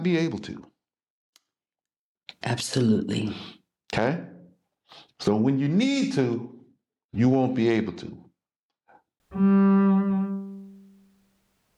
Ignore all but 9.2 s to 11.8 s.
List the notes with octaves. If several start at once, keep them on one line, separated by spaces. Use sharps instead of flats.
G3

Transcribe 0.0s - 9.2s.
be able to. Absolutely. Okay? So when you need to, you won't be able to.